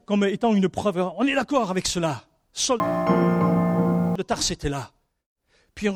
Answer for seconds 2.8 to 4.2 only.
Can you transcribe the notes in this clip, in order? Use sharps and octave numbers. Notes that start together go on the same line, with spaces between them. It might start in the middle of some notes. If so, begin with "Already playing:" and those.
Already playing: A#1 C6
A#2 F3 C6
A#1 C6
A#2 F3